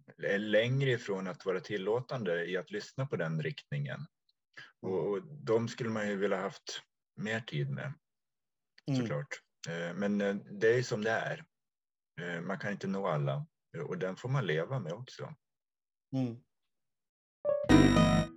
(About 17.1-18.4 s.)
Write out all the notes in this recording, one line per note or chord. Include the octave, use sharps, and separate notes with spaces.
C#5 D5
G1 D3 B3 C4 D#4 E4 G4 A#6
E3 A3 D#5